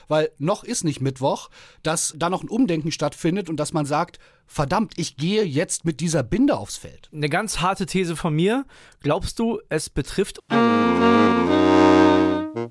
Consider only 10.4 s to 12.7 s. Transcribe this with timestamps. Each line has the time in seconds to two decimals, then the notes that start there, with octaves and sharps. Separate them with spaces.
10.51 C#3 A#3
10.60 A#2
10.68 G#2
10.84 F2
11.00 F#2 A#3
11.16 G#2
11.27 F#2
11.33 F2
11.49 F#2 D#4
12.56 A#2